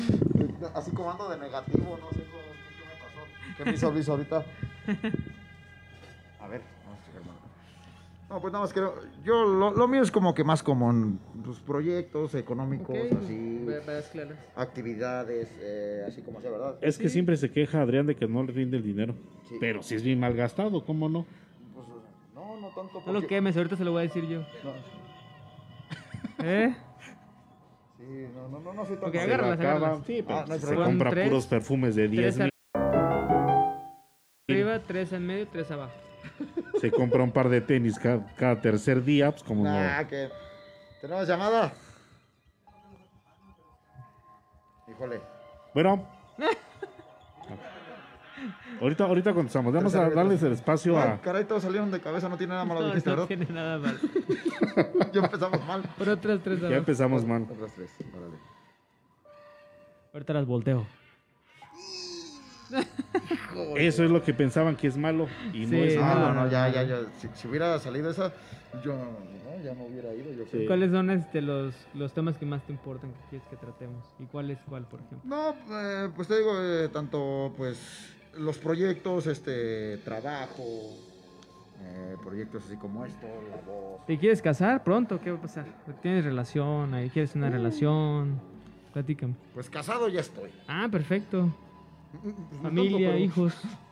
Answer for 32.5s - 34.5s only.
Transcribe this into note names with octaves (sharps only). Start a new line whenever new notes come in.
C#2 D5
C#3 E3 E5
C#2 F5
C#3 E3 F#5
G5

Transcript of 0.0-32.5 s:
así como ando de negativo, no sé cómo, qué, me pasó. ¿Qué me hizo Luis ahorita? A ver, vamos a checar. bueno. No, pues nada más quiero. Yo, lo, lo mío es como que más como en, pues, proyectos económicos, así. Actividades, eh, así como sea, ¿verdad? Es que siempre se queja Adrián de que no le rinde el dinero. Pero si es bien mal gastado, ¿cómo no? Pues, no, no tanto. No lo quemes, ahorita se lo voy a decir yo. ¿Eh? Sí, no, no, no, no soy tan Ok, Se agárralas, agárralas. Sí, pero Ah, no se compra Tres- puros perfumes de 10 Tres mil.